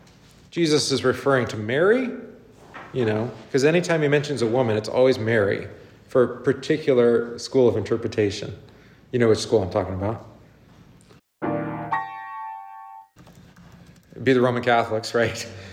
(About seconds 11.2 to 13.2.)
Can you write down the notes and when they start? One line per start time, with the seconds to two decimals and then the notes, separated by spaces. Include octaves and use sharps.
11.42 F1 C2 A#2 D#3 D5
11.91 G5 A5 C#6 A#6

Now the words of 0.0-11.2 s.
Jesus is referring to Mary you know, because anytime he mentions a woman, it's always Mary for a particular school of interpretation. You know which school I'm talking about?